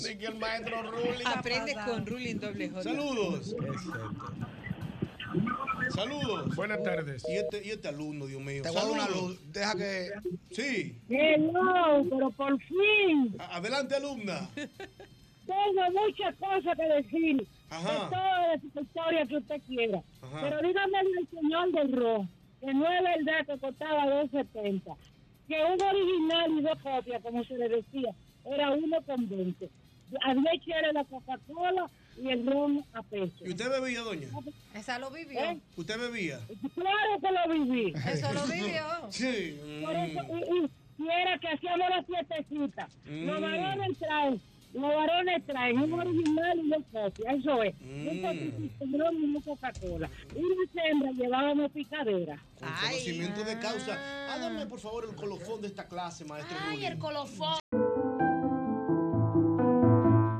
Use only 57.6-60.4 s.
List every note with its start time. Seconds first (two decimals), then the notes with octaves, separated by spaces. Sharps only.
57.72 A3 B4
57.96 C4
58.19 E3 G5
58.43 C4
58.66 A3
58.88 E3
59.13 A2
59.35 E3
59.59 B3
59.82 A2
60.04 A2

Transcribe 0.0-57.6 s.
Sí, que el maestro Ruling. Aprende con ruling doble J. Saludos. Saludos. Buenas tardes. Y este, y este alumno, Dios mío. Te voy a dar una Saludos. luz. Deja que. Sí. Hello, pero por fin. A- Adelante, alumna. Tengo muchas cosas que decir. Ajá. De toda esa historia que usted quiera. Ajá. Pero dígame al señor del rojo que no es verdad que costaba 2.70. Que un original y dos copias, como se le decía, era uno con 20. Había que era la Coca-Cola y el ron a peso. ¿Y usted bebía, doña? Esa lo vivió. ¿Eh? ¿Usted bebía? Claro que lo viví. Eso lo vivió. Sí. Por eso, y, y- y era que hacíamos las fiestecitas. Los Mm. varones traen, los varones traen un original y dos copias, eso es. Un poquitito de y una Coca-Cola. Y las hembras llevábamos picadera. Con conocimiento de causa. Hágame, por favor, el colofón de esta clase, maestro Ay, el colofón.